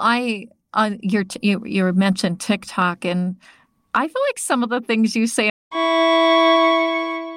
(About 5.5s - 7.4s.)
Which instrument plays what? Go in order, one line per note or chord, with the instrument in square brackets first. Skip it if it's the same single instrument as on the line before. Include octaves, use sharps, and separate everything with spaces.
[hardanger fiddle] E4 C#6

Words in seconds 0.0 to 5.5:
I on your you you mentioned TikTok, and I feel like some of the things you say